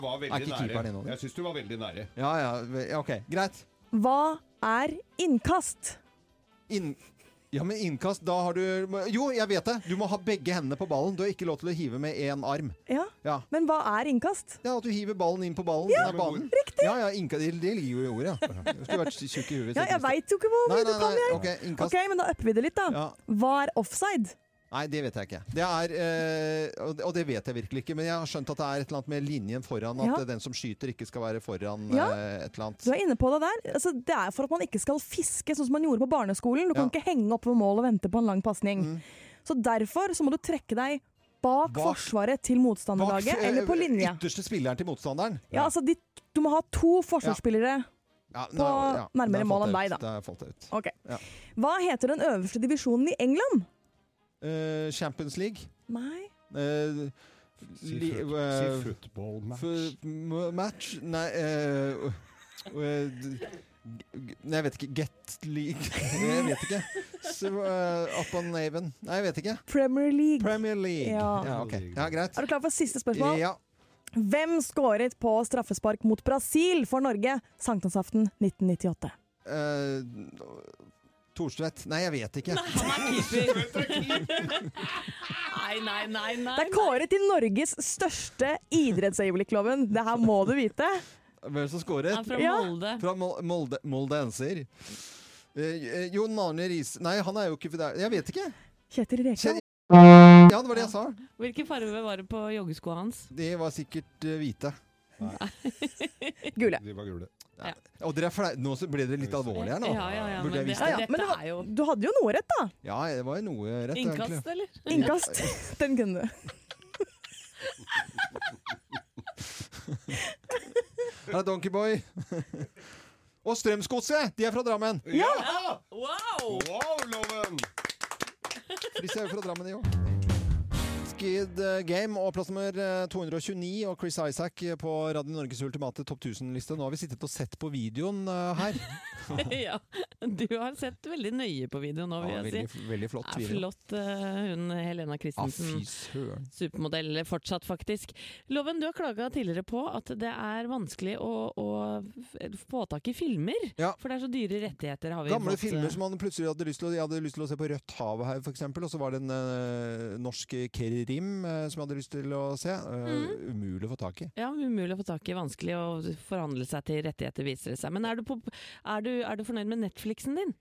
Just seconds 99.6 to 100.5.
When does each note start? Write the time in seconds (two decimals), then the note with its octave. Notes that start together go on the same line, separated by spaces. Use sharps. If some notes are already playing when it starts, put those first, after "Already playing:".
99.92 F3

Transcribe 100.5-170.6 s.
Ja, det var det jeg sa. Hvilken farge var det på joggeskoa hans? De var sikkert hvite. hvite. Gule. De var gule. Ja. Og dere er flau. Nå så ble dere litt alvorlig her nå. Ja, ja, ja, Burde jeg visst det? Ja, men det var, du hadde jo noe rett, da. Ja, det var jo noe rett. innkast, egentlig. eller? Innkast. Den kunne du. Her er Donkeyboy. Og Strømsgodset! De er fra Drammen. Ja! Wow! Wow, Loven! De er jo fra Drammen, de òg. Skid the Game og plass nummer eh, 229 og Chris Isaac på Radio Norges ultimate topp 1000-liste. Nå har vi sittet og sett på videoen uh, her. ja. Du har sett veldig nøye på videoen nå, vil Ja, jeg veldig, si. veldig flott video. Ja, flott uh, hun Helena Christensen. fy. Supermodell fortsatt, faktisk. Loven, du har klaga tidligere på at det er vanskelig å, å få tak i filmer. Ja. For det er så dyre rettigheter, har vi Gamle fått, filmer eh, som man plutselig hadde lyst til å Jeg hadde lyst til å se på Rødt hav her, eksempel, og så var det en uh, norsk krim eh, som jeg hadde lyst til å se. Mm. Umulig å få tak i. Ja, umulig å få tak i, vanskelig å forhandle seg til rettigheter, viser det seg. Men er du, på, er du, er du fornøyd med Netflixen din?